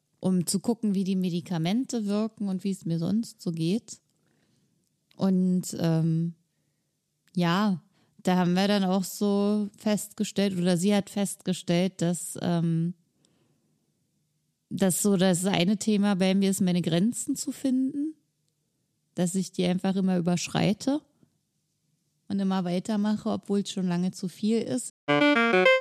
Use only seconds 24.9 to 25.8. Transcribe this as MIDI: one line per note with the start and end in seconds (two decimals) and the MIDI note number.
25.08 25.19 50
25.21 25.35 62
25.36 25.52 58
25.53 25.62 54
25.66 25.76 72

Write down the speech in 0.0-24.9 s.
um zu gucken, wie die Medikamente wirken und wie es mir sonst so geht. Und ähm, ja, da haben wir dann auch so festgestellt, oder sie hat festgestellt, dass ähm, dass so das eine Thema bei mir ist, meine Grenzen zu finden, dass ich die einfach immer überschreite und immer weitermache, obwohl es schon lange zu viel ist.